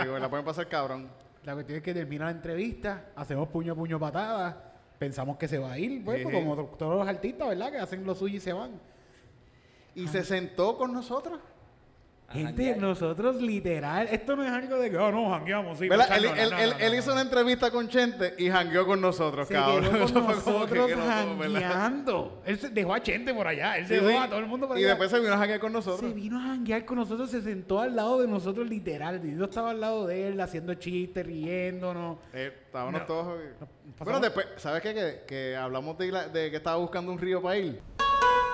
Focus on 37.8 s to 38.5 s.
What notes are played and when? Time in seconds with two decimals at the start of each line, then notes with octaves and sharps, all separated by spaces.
37.99 C#5
38.22 B4